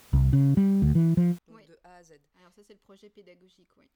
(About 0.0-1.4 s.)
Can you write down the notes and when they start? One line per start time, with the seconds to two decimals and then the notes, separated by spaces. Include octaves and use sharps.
0.13 C2
0.33 C#3
0.57 G3
0.82 D2
0.95 E3
1.17 F3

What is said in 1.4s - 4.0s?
donc de A à Z. Alors, ça, c'est le projet pédagogique, oui.